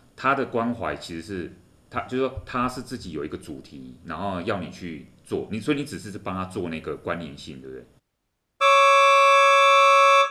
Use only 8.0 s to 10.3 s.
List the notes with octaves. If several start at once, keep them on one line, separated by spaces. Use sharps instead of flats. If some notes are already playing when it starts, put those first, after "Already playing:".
C#5 D6 E6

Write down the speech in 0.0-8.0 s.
他的关怀其实是他就是说他是自己有一个主题，然后要你去做，你所以你只是帮他做那个关联性，对不对？